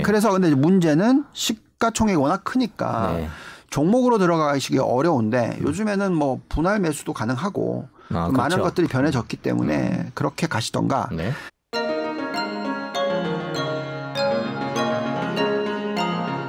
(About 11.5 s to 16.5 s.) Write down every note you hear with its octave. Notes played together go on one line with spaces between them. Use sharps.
A#3 D#5 A#5 F6
D#4
D#4
C#4
G#3 F5 A#5 F6
C#4
G#3 C#5 F5 C#6
F3
D#3
D#3
C#3 D#5 C#6 F6
G#2 C#5 G#5 F6
A#2
C#3
C#3
A#2 D#5 G#5 C#6
A#2
C#3
F3
G#3
C#4 G#4 D#5 A#5
G#3
F3 F5 A#5 D#6
A#2
C#3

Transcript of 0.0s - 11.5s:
그래서 근데 문제는 시가총액이 워낙 크니까 네. 종목으로 들어가시기 어려운데 요즘에는 뭐 분할 매수도 가능하고 아, 좀 많은 그렇죠. 것들이 변해졌기 때문에 그렇게 가시던가 네.